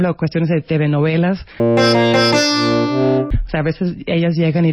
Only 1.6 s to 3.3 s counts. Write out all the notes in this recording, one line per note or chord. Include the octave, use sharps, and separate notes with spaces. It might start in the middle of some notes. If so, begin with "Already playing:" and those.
Already playing: A#2
C4
A#3
C4
D4
A#2
C3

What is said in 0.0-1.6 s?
ejemplo, cuestiones de TV novelas,